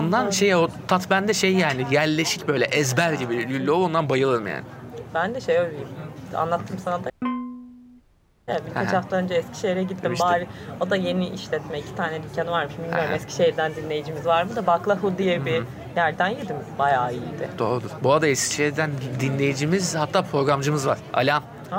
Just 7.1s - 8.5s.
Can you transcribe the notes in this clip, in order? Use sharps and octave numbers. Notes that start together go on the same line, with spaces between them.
B3 C6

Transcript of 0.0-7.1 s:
Ondan tamam. şey o tat bende şey yani yerleşik böyle ezber gibi Güllü ondan bayılırım yani. Ben de şey öveyim. Anlattım sana da